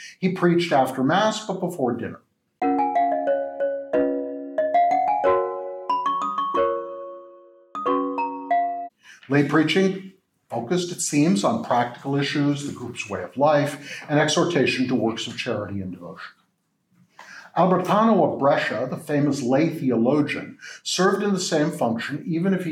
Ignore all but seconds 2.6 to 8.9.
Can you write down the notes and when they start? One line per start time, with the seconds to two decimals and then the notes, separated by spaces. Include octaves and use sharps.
2.62 C#4 F4 A#4 F#5
2.79 G#5
2.95 F5
3.12 D#5
3.27 C#5
3.60 C#5
3.93 C#4 F4 B4 D#5
4.58 D#5
4.74 F5
4.91 F#5
5.08 G#5
5.24 F#4 A#4 C#5
5.90 B5
6.06 C#6
6.22 D#6
6.38 C#6
6.54 F4 A#4 C#5 C#6
7.75 D#6
7.86 C#4 F#4 B4 C#6
8.18 A#5
8.51 F5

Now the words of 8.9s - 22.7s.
Lay preaching focused, it seems, on practical issues, the group's way of life, and exhortation to works of charity and devotion. Albertano of Brescia, the famous lay theologian, served in the same function even if he